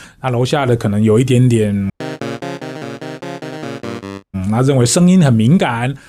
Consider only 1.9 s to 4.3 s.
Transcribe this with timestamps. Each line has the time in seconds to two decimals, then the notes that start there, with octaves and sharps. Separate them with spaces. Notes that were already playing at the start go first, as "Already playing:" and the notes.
2.00 C3 D#3
2.21 A#2 C#3
2.42 C#3 F3
2.62 C3 D#3
2.76 D#3
2.82 A#2 C#3
3.01 C3 D#3
3.22 C#3 F3
3.42 C3 D#3
3.53 D#3
3.63 A#2 C#3
3.83 G2 A#2
4.03 G2